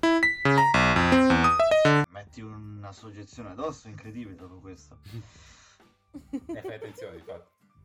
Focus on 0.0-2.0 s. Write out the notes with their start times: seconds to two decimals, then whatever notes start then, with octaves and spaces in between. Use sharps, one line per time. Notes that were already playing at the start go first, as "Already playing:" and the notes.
0.03 E4
0.23 B6
0.45 C#3
0.58 A#5
0.74 B1
0.96 F2
1.12 C4
1.30 E2
1.44 D#6
1.60 E5
1.71 D#5
1.85 D3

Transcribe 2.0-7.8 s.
metti una soggezione addosso, incredibile dopo questo. E fai attenzione, infatti.